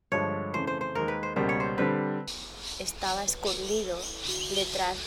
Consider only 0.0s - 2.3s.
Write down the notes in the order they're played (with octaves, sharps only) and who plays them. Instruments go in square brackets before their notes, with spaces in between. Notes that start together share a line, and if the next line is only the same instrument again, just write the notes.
[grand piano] G2 D3 F3 G#3 [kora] C#5
[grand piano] F2 C#3 E3 A3 [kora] C5
[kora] C5
C5
[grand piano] D#2 D#3 G#3 [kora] A#4
[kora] B4
C5
[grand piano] C#2 B2 G3 A#3 [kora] C5
[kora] C#5
C5
[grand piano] D3 G3 C4 [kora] B4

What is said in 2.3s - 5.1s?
estaba escondido detrás